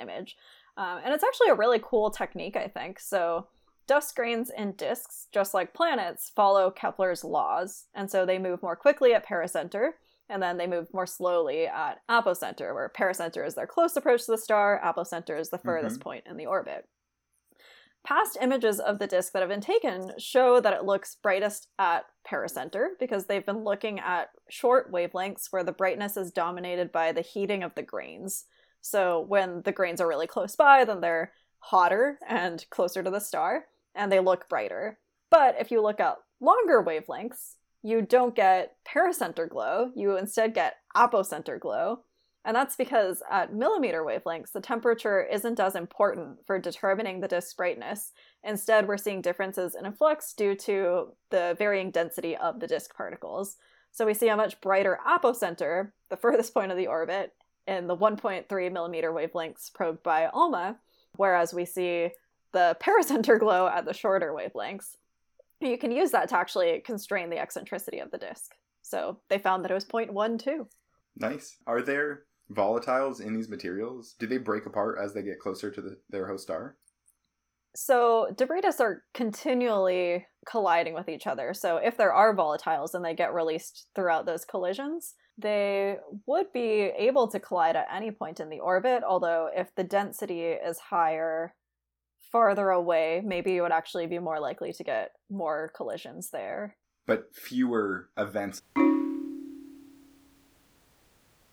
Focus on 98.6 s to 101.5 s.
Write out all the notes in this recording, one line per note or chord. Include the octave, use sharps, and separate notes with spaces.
C#4 D#4 F4 C#5